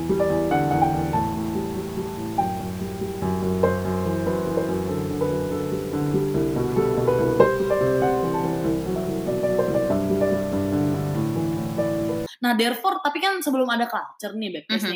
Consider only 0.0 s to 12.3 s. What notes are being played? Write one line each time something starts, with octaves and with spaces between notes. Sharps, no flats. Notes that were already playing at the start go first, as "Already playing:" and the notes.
Already playing: E2
G3
D5
E2
D3 F#5
E2 F#5
G5
E2
A2 A5
A2
G3
G3
G3
A2
F#2 G5
F#2
G3
G3
F#2
F#2
F#2 C5
F#2
E3
F#2 B4
E3
C5
F#2
D3 A4
D3
B4
F#2
D3 A4
G3
D3
G3
C2
B2
G3 A4
B2
B4
C2
G3 C5
G3
D5
C3
C3 F#5
E3
A5
E3
C2
F#3
E5
C2
B2 D5
D5
F#3
C5
C2
D5
G2 E5
G3
D5
G3
G2
D3
D3
A2
E3
A2
E3 D5
A2
B4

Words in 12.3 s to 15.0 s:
Nah therefore tapi kan sebelum ada culture nih bebas mm -hmm.